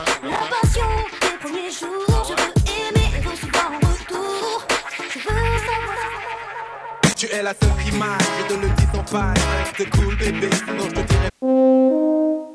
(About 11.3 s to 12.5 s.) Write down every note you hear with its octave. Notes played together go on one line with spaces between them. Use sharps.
C4
D#4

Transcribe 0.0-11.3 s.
la passion des premiers jours. Je veux aimer et recevoir en retour. Je veux savoir. Tu es la seule m'aille, je te le dis sans faille. Reste cool bébé, sinon je te dirai